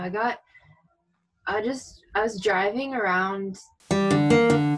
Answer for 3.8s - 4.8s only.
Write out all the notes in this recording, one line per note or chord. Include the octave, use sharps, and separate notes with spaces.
G3
D3
A#3
D3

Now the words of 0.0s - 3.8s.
I got. I just I was driving around